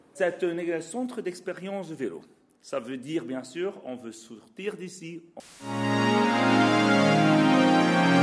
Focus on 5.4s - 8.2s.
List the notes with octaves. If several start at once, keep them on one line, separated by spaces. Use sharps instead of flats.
A#2 G#3 C#4 A#5
A#2 G#3 C4 D#4 F5
D#3 G#3 C#4
F3 C4 D#4 G5
C3 F3 A#3 C#4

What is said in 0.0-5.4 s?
C'est un centre d'expérience de vélo. Ça veut dire, bien sûr, on veut sortir d'ici